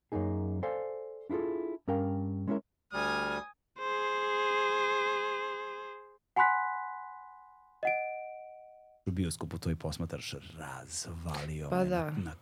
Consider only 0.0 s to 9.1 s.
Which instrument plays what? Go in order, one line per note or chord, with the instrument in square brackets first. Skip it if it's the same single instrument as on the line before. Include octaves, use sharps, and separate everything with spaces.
[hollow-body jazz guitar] F#2 F#3 A#3 D#4 G#4
A4 C5 D5 F5 G#5
D4 E4 F4 G#4 A4
G2 C#4 A#4 F5 G5
G#3 C#4 E4 F#4 A#4 E5
[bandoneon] D2 G3 [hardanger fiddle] G#5 D#6 [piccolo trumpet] F6
[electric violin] G#4 C5
[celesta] F#5 G#5 B5 C6 F#6 B6
D#5 F#5 D7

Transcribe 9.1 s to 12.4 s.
u bioskopu, to i posmatraš, razvalio pa me da. na,